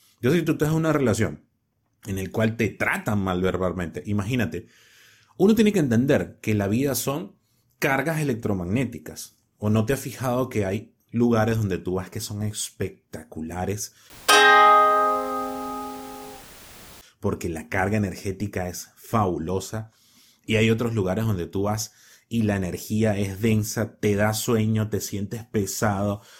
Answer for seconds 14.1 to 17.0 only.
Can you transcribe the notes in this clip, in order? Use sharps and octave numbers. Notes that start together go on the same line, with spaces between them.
C4 G#4 D#5